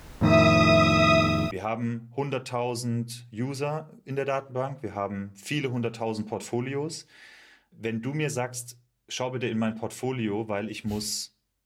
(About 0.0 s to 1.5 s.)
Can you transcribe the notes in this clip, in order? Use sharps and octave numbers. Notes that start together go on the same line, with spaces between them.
F2 A2 D#3 E5 D#6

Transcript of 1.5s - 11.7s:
Wir haben 100.000 User in der Datenbank, wir haben viele 100.000 Portfolios. Wenn du mir sagst, schau bitte in mein Portfolio, weil ich muss,